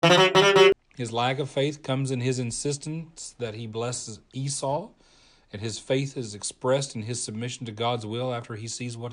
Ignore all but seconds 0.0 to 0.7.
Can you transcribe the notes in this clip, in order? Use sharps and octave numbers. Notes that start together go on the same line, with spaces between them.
E3
F3
F#3
F#3
G3
F#3